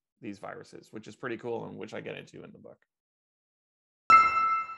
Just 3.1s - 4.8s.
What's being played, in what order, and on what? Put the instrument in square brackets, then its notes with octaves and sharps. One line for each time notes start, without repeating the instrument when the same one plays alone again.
[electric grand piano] E6 C7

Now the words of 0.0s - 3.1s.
these viruses, which is pretty cool and which I get into in the book.